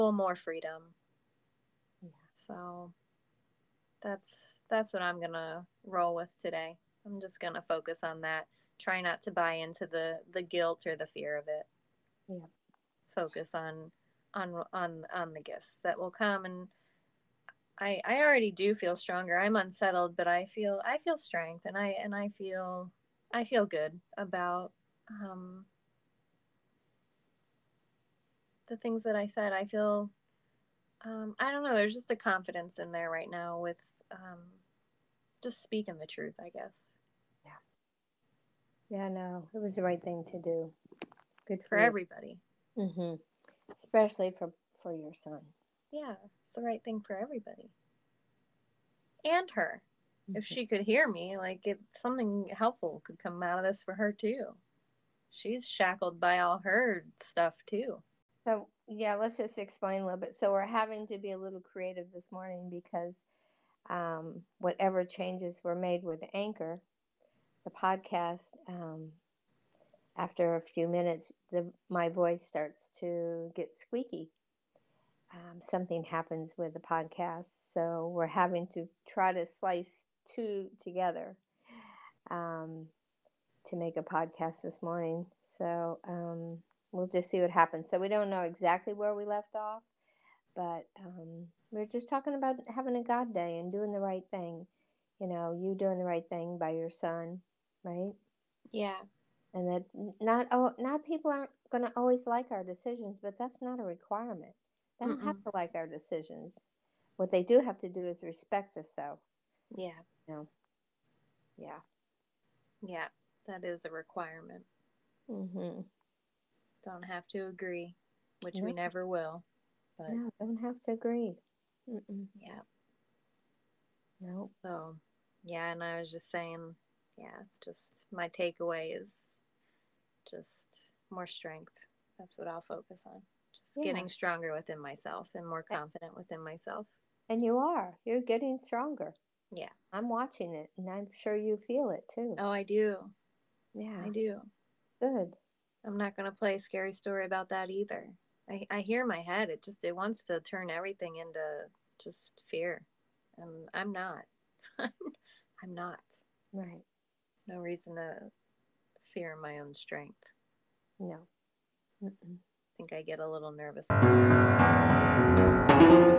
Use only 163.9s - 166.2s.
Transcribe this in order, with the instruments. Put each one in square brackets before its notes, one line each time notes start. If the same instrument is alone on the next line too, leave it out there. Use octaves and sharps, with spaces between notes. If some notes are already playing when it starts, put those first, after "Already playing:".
Already playing: [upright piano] F#1 [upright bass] G#2
[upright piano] B2
F#1
E2
F#1
B2
[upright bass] F2
F#2
[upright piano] F#1 [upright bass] G2
[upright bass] C#3
[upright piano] E2
[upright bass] E3
F3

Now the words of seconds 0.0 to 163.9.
will more freedom. Yeah. So that's that's what I'm gonna roll with today. I'm just gonna focus on that. Try not to buy into the the guilt or the fear of it. Yeah. Focus on on on on the gifts that will come and I I already do feel stronger. I'm unsettled, but I feel I feel strength and I and I feel I feel good about um the things that I said. I feel um I don't know, there's just a confidence in there right now with um just speaking the truth, I guess. Yeah, Yeah, no, it was the right thing to do. Good For for, everybody. hmm Especially for for your son. Yeah, it's the right thing for everybody. And her. If Mhm. she could hear me, like if something helpful could come out of this for her too. She's shackled by all her stuff too. So yeah, let's just explain a little bit. So we're having to be a little creative this morning because um, whatever changes were made with Anchor, the podcast, um, after a few minutes, the my voice starts to get squeaky. Um, something happens with the podcast, so we're having to try to slice two together um, to make a podcast this morning. So um, we'll just see what happens. So we don't know exactly where we left off, but um, we're just talking about having a God day and doing the right thing. You know, you doing the right thing by your son, right? Yeah. And that not oh, not people aren't going to always like our decisions, but that's not a requirement. They don't have Mm-mm. to like our decisions. What they do have to do is respect us, though. Yeah. Yeah. Yeah. That is a requirement. Mm-hmm. Don't have to agree, which we never will. But No, don't have to agree. Mm-mm. yeah. No. So, yeah, and I was just saying, yeah, just my takeaway is just more strength. That's what I'll focus on. Just Yeah. getting stronger within myself and more confident within myself. And you are. You're getting stronger. Yeah. I'm watching it, and I'm sure you feel it too. Oh, I do. yeah. I do. Good. I'm not going to play a scary story about that either. I, I hear my head. It just, it wants to turn everything into just fear. And I'm not. I'm not. Right. No reason to fear my own strength. No. Mm-mm. I think I get a little nervous